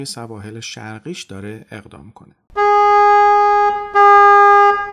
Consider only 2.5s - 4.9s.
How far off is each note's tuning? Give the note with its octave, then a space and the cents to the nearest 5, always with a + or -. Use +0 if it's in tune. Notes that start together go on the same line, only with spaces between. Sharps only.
G#4 -15
G#4 -40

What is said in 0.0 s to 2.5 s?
سواحل شرقیش داره اقدام کنه.